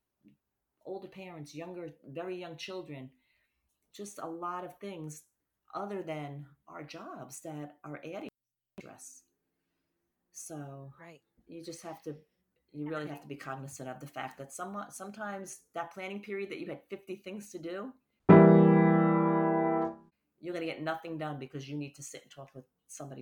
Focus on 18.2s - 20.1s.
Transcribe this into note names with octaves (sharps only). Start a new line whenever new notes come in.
E3 G3 A#3 E4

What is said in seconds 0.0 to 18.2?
older parents, younger, very young children, just a lot of things other than our jobs that are adding stress. So right. you just have to you really have to be cognizant of the fact that some sometimes that planning period that you had 50 things to do,